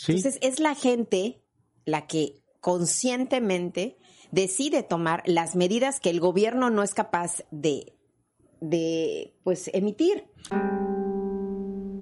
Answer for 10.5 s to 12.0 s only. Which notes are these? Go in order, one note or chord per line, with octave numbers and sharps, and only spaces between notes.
G3 G#3 C4